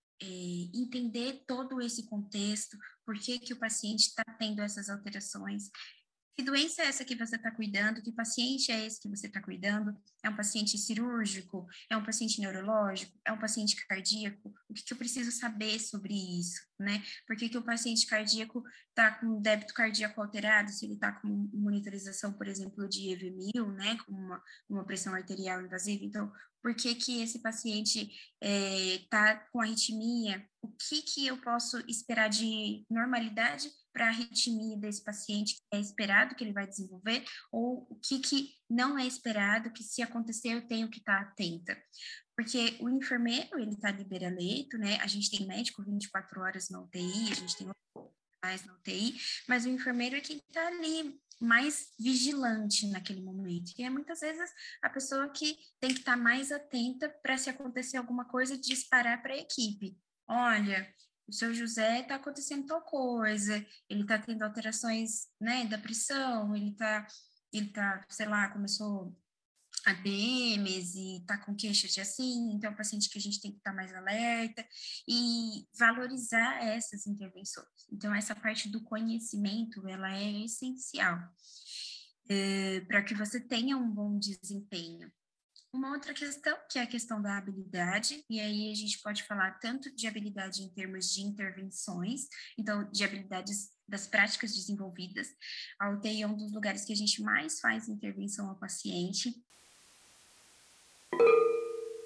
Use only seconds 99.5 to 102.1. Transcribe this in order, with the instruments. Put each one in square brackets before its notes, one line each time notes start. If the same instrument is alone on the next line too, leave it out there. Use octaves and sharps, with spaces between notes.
[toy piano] F4
A#4
A4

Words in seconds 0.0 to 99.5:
é, entender todo esse contexto, por que, que o paciente está tendo essas alterações, que doença é essa que você está cuidando? Que paciente é esse que você está cuidando? É um paciente cirúrgico? É um paciente neurológico? É um paciente cardíaco? O que, que eu preciso saber sobre isso, né? Por que, que o paciente cardíaco está com débito cardíaco alterado? Se ele está com monitorização, por exemplo, de EV1000, né? Com uma, uma pressão arterial invasiva. Então, por que, que esse paciente está é, com arritmia? O que, que eu posso esperar de normalidade para a arritmia desse paciente que é esperado que ele vai desenvolver, ou o que, que não é esperado, que se acontecer eu tenho que estar tá atenta. Porque o enfermeiro, ele está libera-leito, né? A gente tem médico 24 horas na UTI, a gente tem mais na UTI, mas o enfermeiro é quem está ali mais vigilante naquele momento. E é muitas vezes a pessoa que tem que estar tá mais atenta para se acontecer alguma coisa disparar para a equipe. Olha, o seu José está acontecendo tal coisa, ele está tendo alterações, né, da pressão, ele está, ele tá, sei lá, começou a DMs e está com queixas de assim, então é um paciente que a gente tem que estar tá mais alerta e valorizar essas intervenções. Então, essa parte do conhecimento, ela é essencial é, para que você tenha um bom desempenho. Uma outra questão, que é a questão da habilidade, e aí a gente pode falar tanto de habilidade em termos de intervenções, então, de habilidades das práticas desenvolvidas. A UTI é um dos lugares que a gente mais faz intervenção ao paciente,